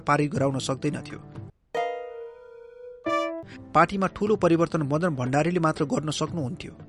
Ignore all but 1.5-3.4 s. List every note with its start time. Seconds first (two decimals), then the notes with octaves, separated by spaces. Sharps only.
1.74 A#4 B4 D#5 F5
3.06 E4 D5